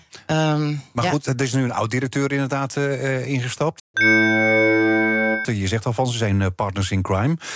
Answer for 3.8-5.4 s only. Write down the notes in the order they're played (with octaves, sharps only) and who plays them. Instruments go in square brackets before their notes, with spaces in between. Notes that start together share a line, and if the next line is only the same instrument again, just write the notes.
[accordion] A2 [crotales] G6 C#7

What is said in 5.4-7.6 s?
Je zegt al van, ze zijn uh, partners in crime.